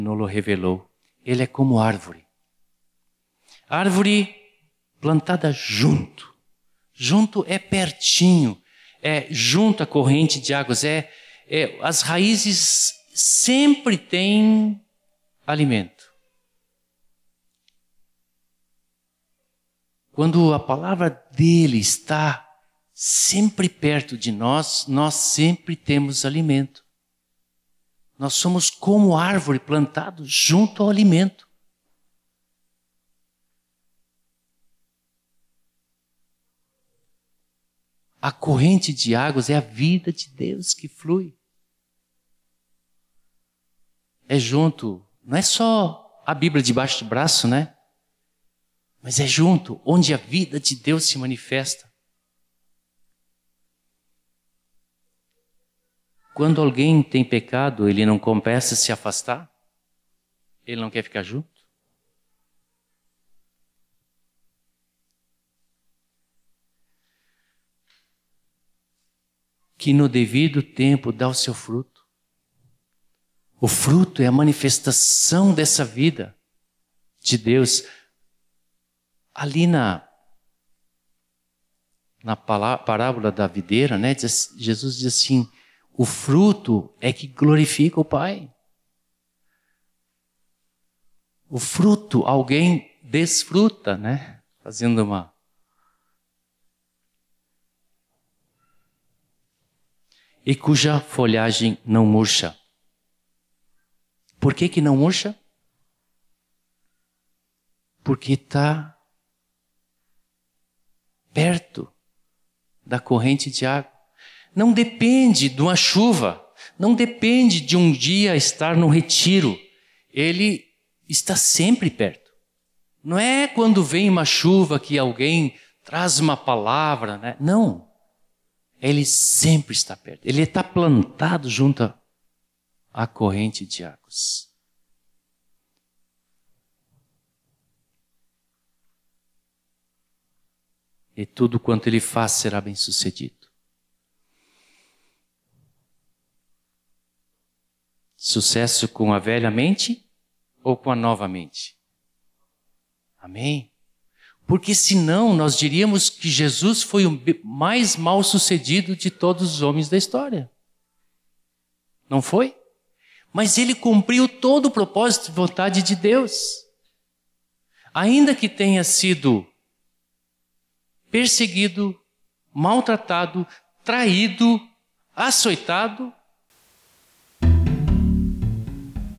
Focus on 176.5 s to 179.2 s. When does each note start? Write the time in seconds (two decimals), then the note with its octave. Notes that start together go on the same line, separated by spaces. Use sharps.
177.42 E2 E4
177.66 D3 D#3
177.87 D1 F#3
178.42 A2
178.67 C#3
178.96 G#3